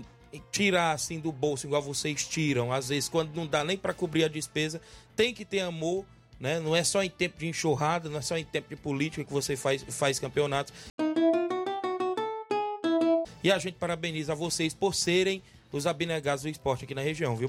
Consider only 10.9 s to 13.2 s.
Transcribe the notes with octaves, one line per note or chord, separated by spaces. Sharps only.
D#4
E4
F4
F#4
G4
F#4
F#4
A4
G#4
E4
E4